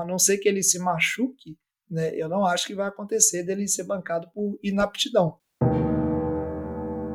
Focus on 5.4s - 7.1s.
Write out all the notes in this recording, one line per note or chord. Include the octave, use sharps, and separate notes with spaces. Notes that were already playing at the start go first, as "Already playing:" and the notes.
F1 D#2 D#3